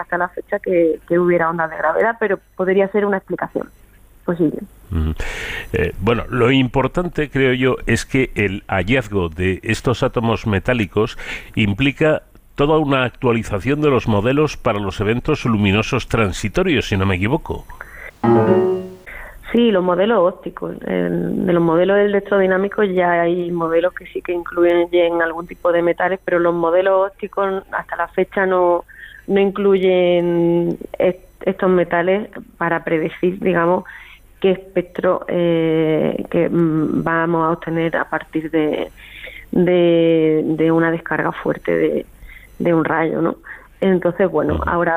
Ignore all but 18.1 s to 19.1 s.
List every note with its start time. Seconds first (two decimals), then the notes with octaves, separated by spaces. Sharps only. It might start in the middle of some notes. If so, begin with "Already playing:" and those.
18.24 A#2
18.35 A2
18.47 F#3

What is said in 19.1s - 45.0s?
Sí, los modelos ópticos. De los modelos electrodinámicos ya hay modelos que sí que incluyen algún tipo de metales, pero los modelos ópticos hasta la fecha no, no incluyen est- estos metales para predecir, digamos, qué espectro eh, que mm, vamos a obtener a partir de, de una descarga fuerte de, de un rayo, ¿no? Entonces, bueno, ahora